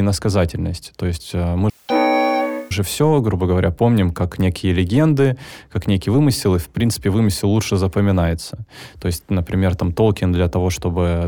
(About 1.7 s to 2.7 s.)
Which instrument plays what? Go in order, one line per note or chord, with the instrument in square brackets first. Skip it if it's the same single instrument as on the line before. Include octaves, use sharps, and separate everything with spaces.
[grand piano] B3 D#4 A4 [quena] C#5 [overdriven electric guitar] G5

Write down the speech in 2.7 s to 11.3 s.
же все, грубо говоря, помним как некие легенды, как некий вымысел, и в принципе вымысел лучше запоминается. То есть, например, там Толкин для того, чтобы